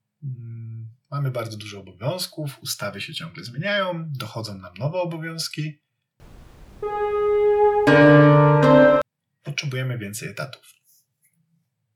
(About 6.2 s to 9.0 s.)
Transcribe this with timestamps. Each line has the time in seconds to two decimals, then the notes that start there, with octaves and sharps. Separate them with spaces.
6.82 G#4
7.87 D3 D4 A#4
8.63 C4 C5